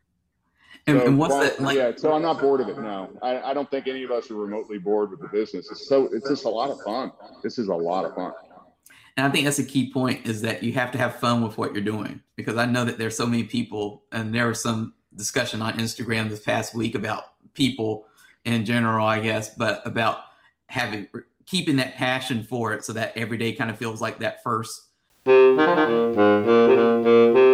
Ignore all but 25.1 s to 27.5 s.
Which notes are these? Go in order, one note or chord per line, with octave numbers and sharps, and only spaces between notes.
C3
D#3
F3
D#3
A#2
G#2
A#2
C3
A#2
A#2
C3